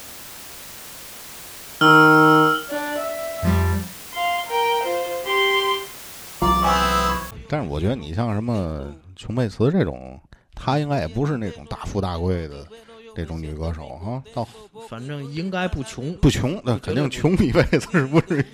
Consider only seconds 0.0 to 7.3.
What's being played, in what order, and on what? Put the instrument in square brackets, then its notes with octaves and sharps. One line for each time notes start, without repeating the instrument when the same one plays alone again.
[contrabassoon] D#3 [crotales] E6 F6
[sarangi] D4
E5
[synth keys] F2 F3 G3
[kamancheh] F5 C6
A#4 G5
F4 C5
G4 C6
[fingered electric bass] C2 E3 F#3 [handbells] F4 F5 A#5 [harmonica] D5
[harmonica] B3 C4 E4 [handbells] G5 G#5 C#6
[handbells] B5 C#6 G#6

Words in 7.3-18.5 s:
但是我觉得你像什么琼贝茨这种，她应该也不是那种大富大贵的这种女歌手哈，到反正应该不穷，不穷，那肯定穷一辈子是不至于。